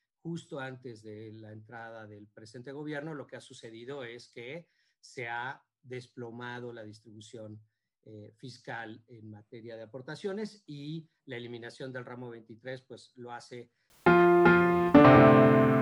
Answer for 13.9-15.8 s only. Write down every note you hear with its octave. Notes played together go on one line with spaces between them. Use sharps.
F3 F4
F3 F4
D3 D4
C3 C4
A2 A3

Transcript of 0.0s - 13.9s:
justo antes de la entrada del presente gobierno, lo que ha sucedido es que se ha desplomado la distribución eh, fiscal en materia de aportaciones y la eliminación del ramo 23, pues lo hace,